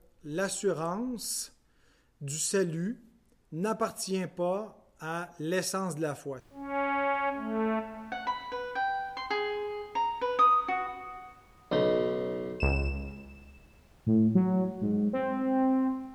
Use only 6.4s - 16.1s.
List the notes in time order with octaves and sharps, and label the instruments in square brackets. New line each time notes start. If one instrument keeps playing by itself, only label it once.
[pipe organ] C#4
A3
[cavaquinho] F#5
B5
B4
G5
C6
G#4
A#5
B4
D#6
F#4
[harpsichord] B1 C#3 D#4
[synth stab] C#2 E7
[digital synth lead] A2
F#3
G#2
C4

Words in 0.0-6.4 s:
l'assurance du salut n'appartient pas à l'essence de la foi.